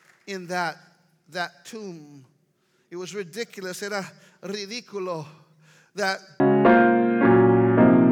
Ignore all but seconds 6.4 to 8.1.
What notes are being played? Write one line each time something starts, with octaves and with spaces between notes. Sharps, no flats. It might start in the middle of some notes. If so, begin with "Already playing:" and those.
Already playing: C#3 G#3 C#4 F#4
A#3 F4 C5
A#2 F#3 C#4
C3 F3 A#3 D#4